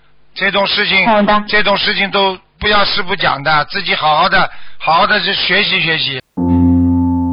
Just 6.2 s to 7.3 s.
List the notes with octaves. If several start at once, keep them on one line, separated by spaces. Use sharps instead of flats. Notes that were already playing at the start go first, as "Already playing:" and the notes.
F2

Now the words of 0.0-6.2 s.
这种事情，这种事情都不要师傅讲的，自己好好的好好的去学习学习。